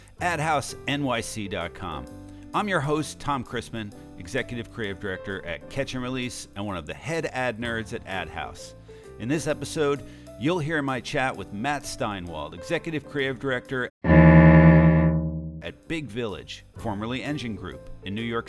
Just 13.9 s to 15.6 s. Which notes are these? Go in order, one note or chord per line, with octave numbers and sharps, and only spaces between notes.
D#2 E3